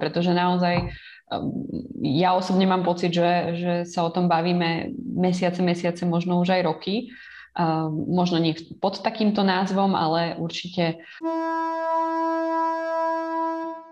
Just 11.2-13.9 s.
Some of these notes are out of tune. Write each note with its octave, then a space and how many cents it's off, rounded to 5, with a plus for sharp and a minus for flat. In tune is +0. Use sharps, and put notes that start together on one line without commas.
E4 -15